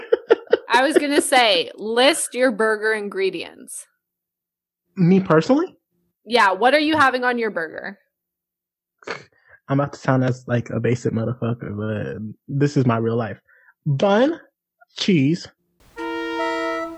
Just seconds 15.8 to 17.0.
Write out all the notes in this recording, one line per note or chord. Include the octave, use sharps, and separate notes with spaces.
E4 A#4 A#5
E5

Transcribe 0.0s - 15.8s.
I was going to say, list your burger ingredients. Me personally, Yeah, what are you having on your burger? I'm about to sound as like a basic motherfucker, but this is my real life. Bun, cheese,